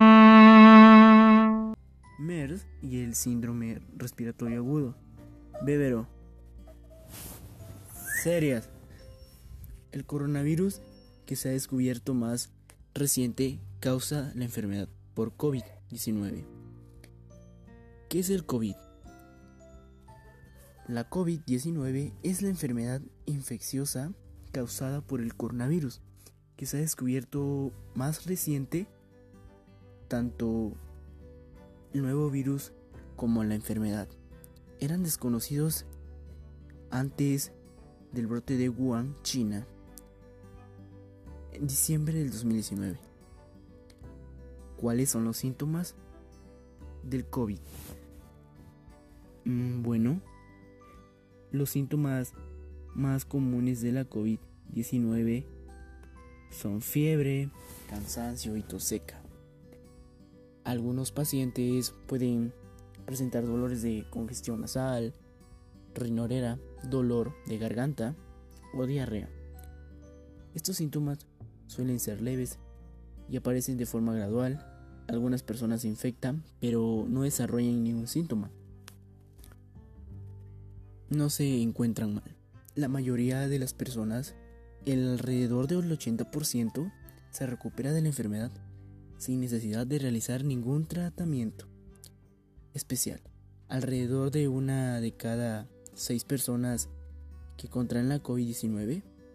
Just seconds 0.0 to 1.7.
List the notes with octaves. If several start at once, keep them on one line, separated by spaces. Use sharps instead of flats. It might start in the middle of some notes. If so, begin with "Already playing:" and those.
Already playing: A3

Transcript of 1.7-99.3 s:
MERS y el síndrome respiratorio agudo, Bebero. Serias. El coronavirus que se ha descubierto más reciente causa la enfermedad por COVID-19. ¿Qué es el COVID? La COVID-19 es la enfermedad infecciosa causada por el coronavirus, que se ha descubierto más reciente tanto el nuevo virus como la enfermedad. Eran desconocidos antes del brote de Wuhan, China, en diciembre del 2019. ¿Cuáles son los síntomas del COVID? Mm, bueno, los síntomas más comunes de la COVID-19 son fiebre, cansancio y tos seca. Algunos pacientes pueden presentar dolores de congestión nasal, rinorera, dolor de garganta o diarrea. Estos síntomas suelen ser leves y aparecen de forma gradual. Algunas personas se infectan, pero no desarrollan ningún síntoma no se encuentran mal. La mayoría de las personas, el alrededor del 80%, se recupera de la enfermedad sin necesidad de realizar ningún tratamiento especial. Alrededor de una de cada seis personas que contraen la COVID-19